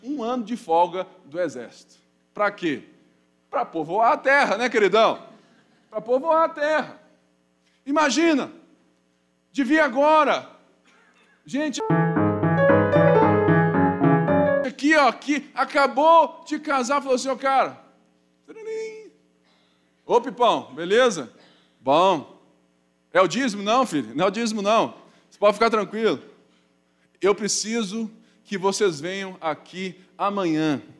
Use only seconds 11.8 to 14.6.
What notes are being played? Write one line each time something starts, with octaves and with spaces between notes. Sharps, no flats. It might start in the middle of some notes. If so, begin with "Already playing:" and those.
Already playing: A4
E3
G#2
E3
C#5
G#2 B4
D5
E3 C#5
B4
A4
G#2 G#4
E3
F#2
C#3 E3
F#2 D5
C#5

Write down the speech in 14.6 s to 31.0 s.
aqui, ó, que acabou de casar, falou assim, ó, cara. Ô, Pipão, beleza? Bom. É o dízimo? Não, filho, não é o dízimo, não. Você pode ficar tranquilo. Eu preciso que vocês venham aqui amanhã,